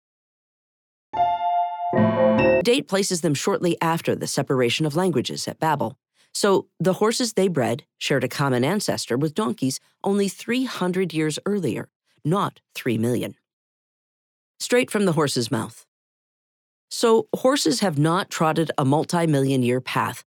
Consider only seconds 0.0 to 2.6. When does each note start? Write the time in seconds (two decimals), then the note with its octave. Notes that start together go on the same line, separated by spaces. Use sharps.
1.13 F5 A5
1.93 A2 F3 F#4 E5
2.17 C5 E5 G5
2.38 D2 C#4 E4 C5 A#6 E7